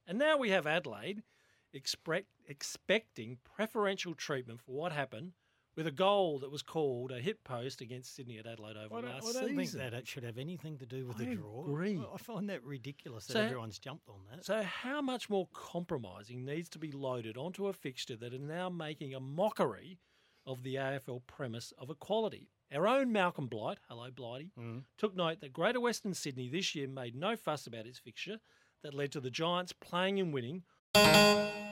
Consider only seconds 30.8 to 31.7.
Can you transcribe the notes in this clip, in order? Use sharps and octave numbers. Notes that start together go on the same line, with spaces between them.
G#3
D#3
G#3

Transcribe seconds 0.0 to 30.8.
And now we have Adelaide expect, expecting preferential treatment for what happened with a goal that was called a hit post against Sydney at Adelaide Oval I don't, last I don't think that it should have anything to do with I the draw. agree. I- find that ridiculous that So- everyone's jumped on that. So, how much more compromising needs to be loaded onto a fixture that is now making a mockery of the AFL premise of equality? Our own Malcolm Blight, hello Blighty, mm. took note that Greater Western Sydney this year made no fuss about its fixture that led to the Giants playing and winning